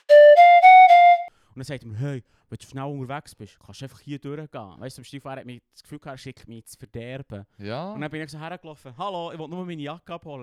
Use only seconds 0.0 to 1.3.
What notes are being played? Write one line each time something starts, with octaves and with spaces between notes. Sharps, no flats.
D5
F5
F#5
F5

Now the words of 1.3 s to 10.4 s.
Und dann sagt er mir, hey, wenn du schnell unterwegs bist, kannst du einfach hier durchgehen. Weißt du, am Stiefel hat mir das Gefühl gehabt, er schickt mich zu verderben. Ja. Und dann bin ich so hergelaufen, hallo, ich will nur meine Jacke abholen.